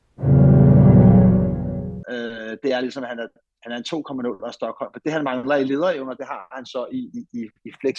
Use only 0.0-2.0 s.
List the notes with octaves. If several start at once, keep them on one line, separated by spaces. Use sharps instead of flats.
G1 E2 A#2 C#3 F#3 G3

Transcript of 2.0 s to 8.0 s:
øh, det er ligesom, at han er, han er en 2,0 af Stockholm. For det, han mangler i lederevner, det har han så i, i, i, i